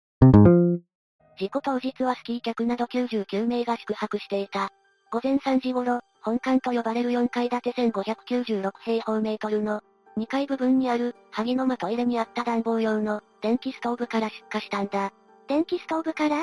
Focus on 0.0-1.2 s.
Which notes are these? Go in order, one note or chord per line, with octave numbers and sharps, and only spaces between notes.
C3
G#2
F3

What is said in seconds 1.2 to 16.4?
事故当日はスキー客など99名が宿泊していた。午前3時頃、本館と呼ばれる4階建て1596平方メートルの、2階部分にある、萩の間トイレにあった暖房用の、電気ストーブから出火したんだ。電気ストーブから？